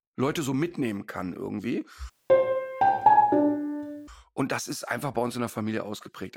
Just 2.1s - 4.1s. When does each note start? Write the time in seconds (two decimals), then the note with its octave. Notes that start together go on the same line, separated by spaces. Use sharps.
2.30 C5
2.81 G5
3.06 G#5
3.32 D4